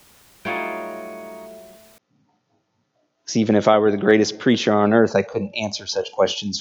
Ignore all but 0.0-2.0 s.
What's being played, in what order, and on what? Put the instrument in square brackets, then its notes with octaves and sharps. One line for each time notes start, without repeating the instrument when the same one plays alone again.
[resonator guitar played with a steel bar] F#3 G3 F4 [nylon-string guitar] A3 [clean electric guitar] D#4 C#5 G5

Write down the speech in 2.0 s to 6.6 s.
Because even if I were the greatest preacher on earth, I couldn't answer such questions